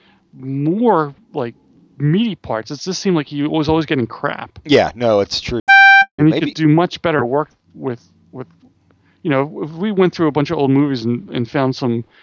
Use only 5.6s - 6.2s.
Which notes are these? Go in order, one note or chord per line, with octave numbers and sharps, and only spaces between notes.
G5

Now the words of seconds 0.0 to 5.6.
more like meaty parts. It just seemed like he was always getting crap. Yeah, no, it's true.